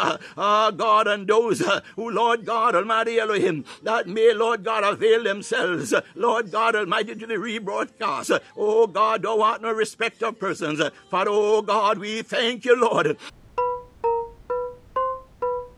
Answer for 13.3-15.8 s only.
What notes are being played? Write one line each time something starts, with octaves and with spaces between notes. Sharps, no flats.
B4 B5
A#4 A#5
B4 B5
C5 C6
B4 B5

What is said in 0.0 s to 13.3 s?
Ah, God, and those who, Lord God, Almighty Elohim, that may, Lord God, avail themselves, Lord God Almighty, to the rebroadcast. Oh, God, thou art no respect of persons. Father, oh, God, we thank you, Lord.